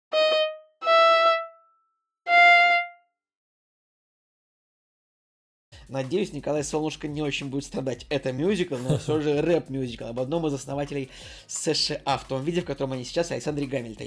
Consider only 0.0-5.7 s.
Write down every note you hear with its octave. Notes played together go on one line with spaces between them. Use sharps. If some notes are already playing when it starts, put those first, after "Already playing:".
D#5
E5
F5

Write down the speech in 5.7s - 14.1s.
Надеюсь, Николай Солнышко не очень будет страдать. Это мюзикл, но все же рэп-мюзикл об одном из основателей США, в том виде, в котором они сейчас, Александре Гамильтон.